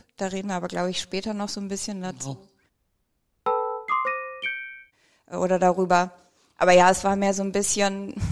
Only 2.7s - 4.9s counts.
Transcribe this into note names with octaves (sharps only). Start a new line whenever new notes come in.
A4 B4 G5 A5 B5 E6
C6 D6 D#6 C7
C5 D6 A#6 D#7
G6 C#7 D7 G7